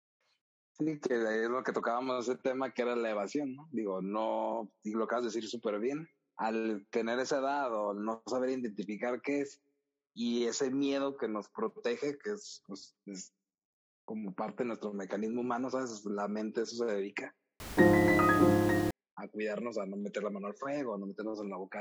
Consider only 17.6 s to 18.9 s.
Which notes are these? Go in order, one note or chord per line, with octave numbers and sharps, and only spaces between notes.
G#2 F3 A#6
B6
B6
D#6
G#6
G#2 F3
A#6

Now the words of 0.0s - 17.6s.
Sí, que es lo que tocábamos ese tema que era la evasión, ¿no? Digo, no, y lo acabas de decir súper bien, al tener esa edad o no saber identificar qué es y ese miedo que nos protege, que es, pues, es como parte de nuestro mecanismo humano, ¿sabes? La mente eso se dedica